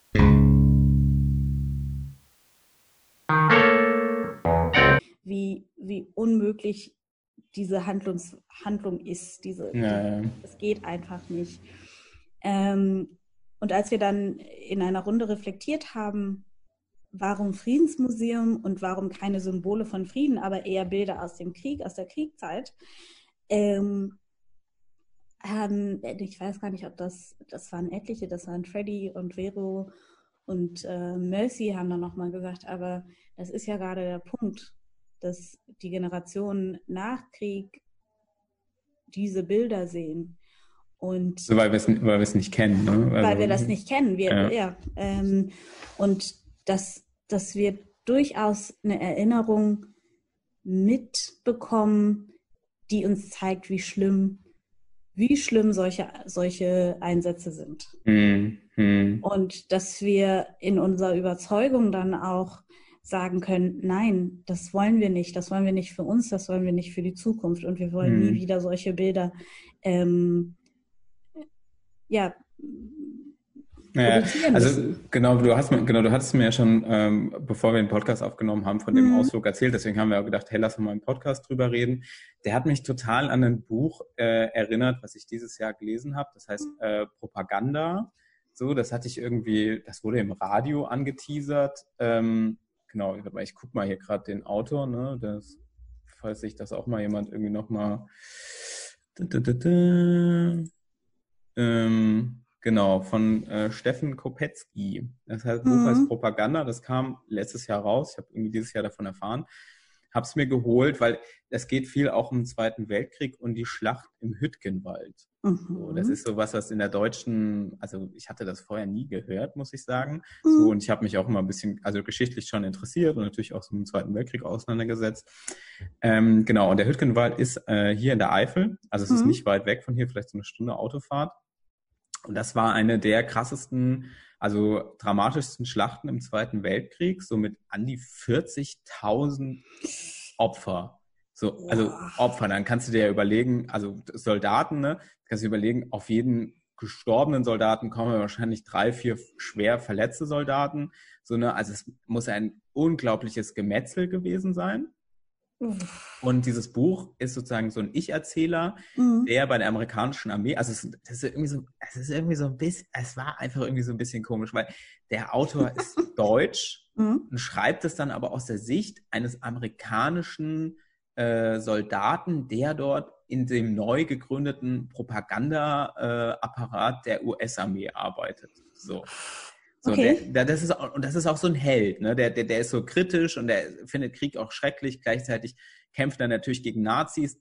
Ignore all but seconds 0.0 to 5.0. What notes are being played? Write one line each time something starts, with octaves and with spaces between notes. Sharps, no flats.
C#2 G#2
D#3
A3 A#3 A4 C#5
E2
C#2 C4 D5 F#5 A#5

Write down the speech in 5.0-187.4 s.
wie, wie unmöglich diese Handlungs Handlung ist. Diese, ja, ja. Es geht einfach nicht. Ähm, und als wir dann in einer Runde reflektiert haben, warum Friedensmuseum und warum keine Symbole von Frieden, aber eher Bilder aus dem Krieg, aus der Kriegszeit, ähm, haben, ich weiß gar nicht, ob das, das waren etliche, das waren Freddy und Vero und äh, Mercy haben dann nochmal gesagt, aber das ist ja gerade der Punkt, dass die Generationen nach Krieg diese Bilder sehen. Und so, weil wir es weil nicht kennen, ne? Also, weil wir das nicht kennen, wir, ja. ja ähm, und dass, dass wir durchaus eine Erinnerung mitbekommen, die uns zeigt, wie schlimm wie schlimm solche, solche Einsätze sind. Mhm. Und dass wir in unserer Überzeugung dann auch sagen können, nein, das wollen wir nicht, das wollen wir nicht für uns, das wollen wir nicht für die Zukunft und wir wollen mhm. nie wieder solche Bilder ähm, ja, ja, also genau, du hast genau, du hattest mir ja schon, ähm, bevor wir den Podcast aufgenommen haben, von dem mhm. Ausflug erzählt. Deswegen haben wir auch gedacht, hey, lass mal im Podcast drüber reden. Der hat mich total an ein Buch äh, erinnert, was ich dieses Jahr gelesen habe. Das heißt äh, Propaganda. So, das hatte ich irgendwie, das wurde im Radio angeteasert. Ähm, genau, ich guck mal hier gerade den Autor, ne, das, falls sich das auch mal jemand irgendwie noch mal. Ähm, Genau, von äh, Steffen Kopetzky. Das heißt, Buch mhm. heißt Propaganda. Das kam letztes Jahr raus. Ich habe irgendwie dieses Jahr davon erfahren. Hab's mir geholt, weil es geht viel auch um den Zweiten Weltkrieg und die Schlacht im Hütgenwald. Mhm. So, das ist so was, was in der deutschen, also ich hatte das vorher nie gehört, muss ich sagen. Mhm. So, und ich habe mich auch immer ein bisschen, also geschichtlich schon interessiert und natürlich auch so mit dem Zweiten Weltkrieg auseinandergesetzt. Ähm, genau, und der Hütgenwald ist äh, hier in der Eifel, also es ist mhm. nicht weit weg von hier, vielleicht so eine Stunde Autofahrt. Und das war eine der krassesten, also dramatischsten Schlachten im Zweiten Weltkrieg, so mit an die 40.000 Opfer. So, also Opfer, dann kannst du dir ja überlegen, also Soldaten, ne, kannst du dir überlegen, auf jeden gestorbenen Soldaten kommen wahrscheinlich drei, vier schwer verletzte Soldaten. So, ne, also es muss ein unglaubliches Gemetzel gewesen sein. Und dieses Buch ist sozusagen so ein Ich-Erzähler, mhm. der bei der amerikanischen Armee, also es, das ist irgendwie so, es ist irgendwie so ein bisschen, es war einfach irgendwie so ein bisschen komisch, weil der Autor ist deutsch mhm. und schreibt es dann aber aus der Sicht eines amerikanischen äh, Soldaten, der dort in dem neu gegründeten Propagandaapparat äh, der US-Armee arbeitet. So. So, okay. der, der, das ist auch, und das ist auch so ein Held, ne? Der, der, der ist so kritisch und der findet Krieg auch schrecklich. Gleichzeitig kämpft er natürlich gegen Nazis.